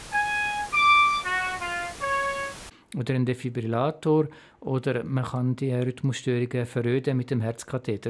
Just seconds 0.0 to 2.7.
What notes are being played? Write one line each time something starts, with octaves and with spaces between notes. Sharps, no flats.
G#5
D6
F#4
F4
C#5